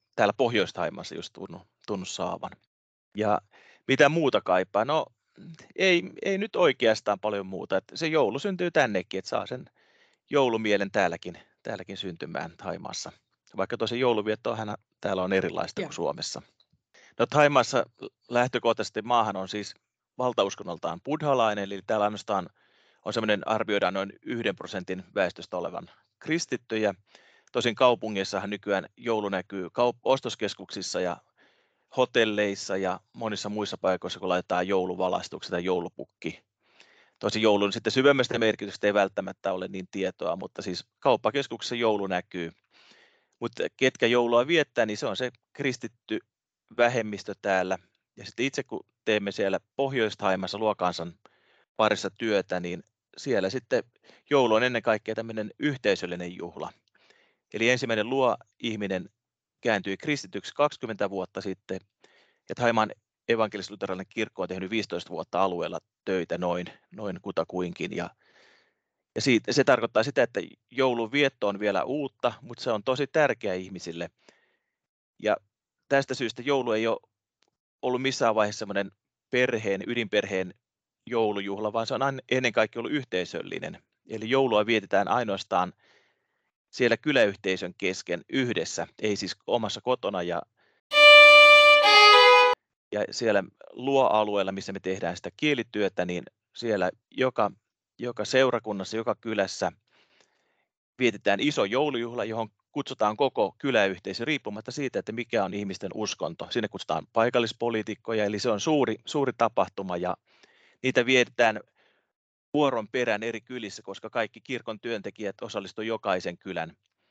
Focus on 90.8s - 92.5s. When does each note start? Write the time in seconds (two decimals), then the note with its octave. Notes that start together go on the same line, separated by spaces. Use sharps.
90.93 D5
91.83 G#4
92.13 B4